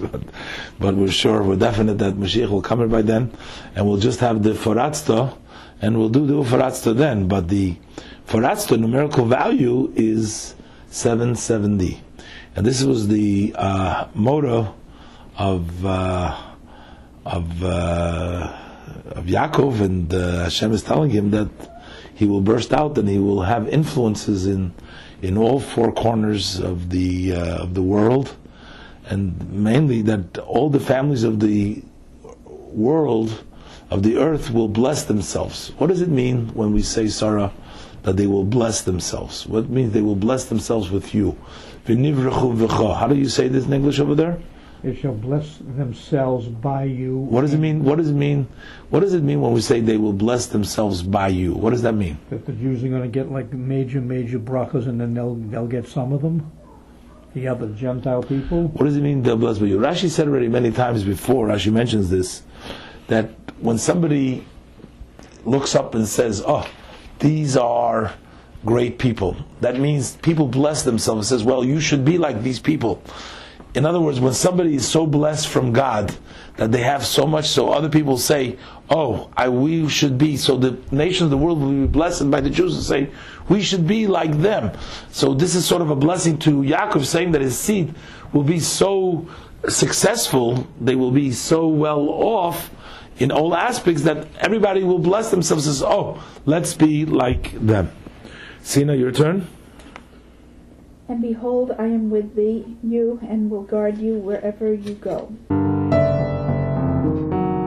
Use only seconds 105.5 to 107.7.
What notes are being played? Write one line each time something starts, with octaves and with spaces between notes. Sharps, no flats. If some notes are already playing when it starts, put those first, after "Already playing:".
Already playing: G2 D3 G3 A#4
D3
F#1 D5 E5
F#1
F#1
F2
D#3
F#3